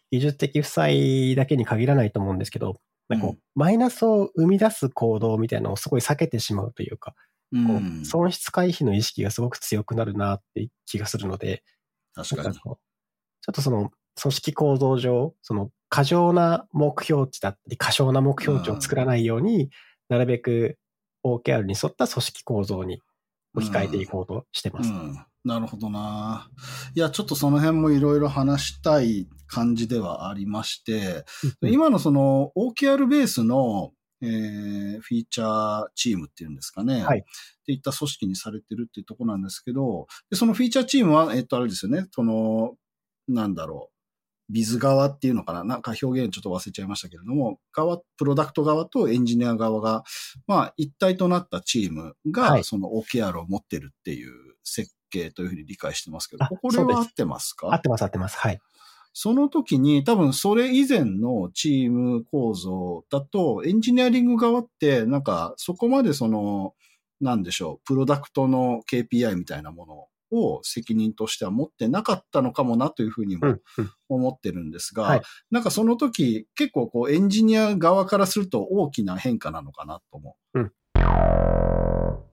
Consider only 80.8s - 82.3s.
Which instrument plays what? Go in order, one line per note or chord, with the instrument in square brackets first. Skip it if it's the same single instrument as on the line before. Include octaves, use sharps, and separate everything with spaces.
[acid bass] F1